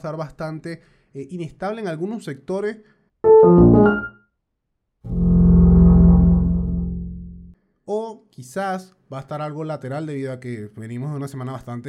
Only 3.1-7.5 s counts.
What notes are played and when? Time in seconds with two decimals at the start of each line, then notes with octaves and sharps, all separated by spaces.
3.24 A4
3.43 F3
3.57 A#1
3.73 G#3
3.86 F6
5.08 F1 C2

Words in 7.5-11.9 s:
o quizás va a estar algo lateral debido a que venimos de una semana bastante